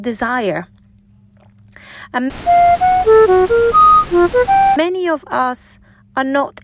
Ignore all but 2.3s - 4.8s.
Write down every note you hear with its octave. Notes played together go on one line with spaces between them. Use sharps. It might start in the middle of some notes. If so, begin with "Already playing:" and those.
F5
F#5
A4
F#4
A#4
D#6
F4
B4
G5